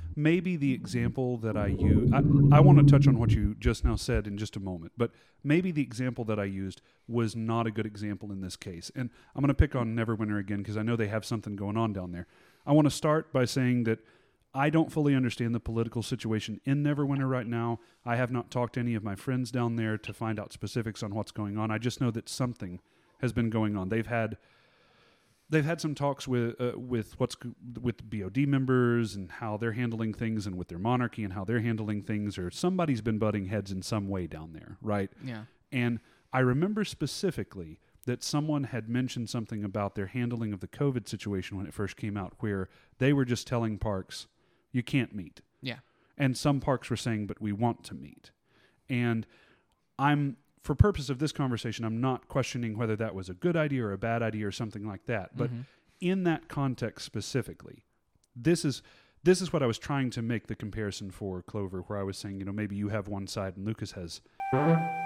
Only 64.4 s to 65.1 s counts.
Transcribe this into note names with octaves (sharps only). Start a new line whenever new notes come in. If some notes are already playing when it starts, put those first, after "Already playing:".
Already playing: G5
C3
D3
E3